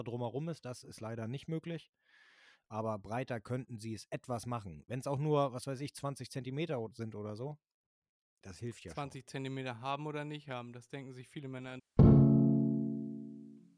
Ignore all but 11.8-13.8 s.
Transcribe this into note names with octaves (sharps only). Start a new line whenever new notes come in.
C#3 F3 A3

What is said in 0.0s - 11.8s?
drumherum ist. Das ist leider nicht möglich. Aber breiter könnten sie es etwas machen. Wenn es auch nur, was weiß ich, 20 Zentimeter sind oder so. Das hilft ja 20 Zentimeter haben oder nicht haben, das denken sich viele Männer in